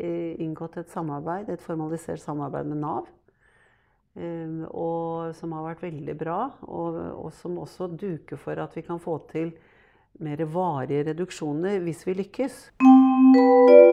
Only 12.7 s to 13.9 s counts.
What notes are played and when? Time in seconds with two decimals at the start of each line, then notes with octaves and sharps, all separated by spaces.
12.80 C4 G5
13.34 B4 B5
13.67 F4 D5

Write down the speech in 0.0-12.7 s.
inngått et samarbeid, et formalisert samarbeid med Nav. Ehm, og som har vært veldig bra, og, og som også duker for at vi kan få til mer varige reduksjoner hvis vi lykkes.